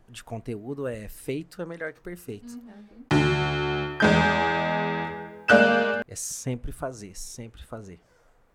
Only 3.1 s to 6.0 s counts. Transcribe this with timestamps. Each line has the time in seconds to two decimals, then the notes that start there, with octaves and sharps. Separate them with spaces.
3.11 D2
4.00 E2 G#3 G6
5.48 G#3 A#3 D5 F#6 G6 E7